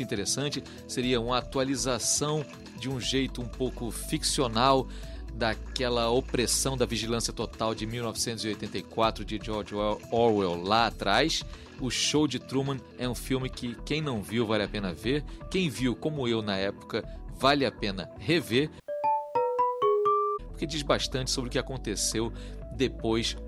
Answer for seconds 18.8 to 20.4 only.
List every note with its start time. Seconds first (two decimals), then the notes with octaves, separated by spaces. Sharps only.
18.88 D5
19.04 A5
19.35 B4 A#5
19.59 B5
19.82 G#4 C#6
20.05 D6